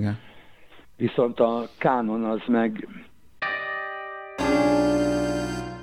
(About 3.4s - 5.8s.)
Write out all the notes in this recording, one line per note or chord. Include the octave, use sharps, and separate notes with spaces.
G4 D5 D#5
B1 C#4 D4 F4 G#4 G6